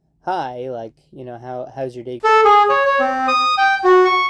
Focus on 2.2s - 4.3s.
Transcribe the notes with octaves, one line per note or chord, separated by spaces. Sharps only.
A4
G#4
C#5
C#5
C4
D#6
G5
F#4
C#6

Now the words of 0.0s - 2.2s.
hi like you know how how's your day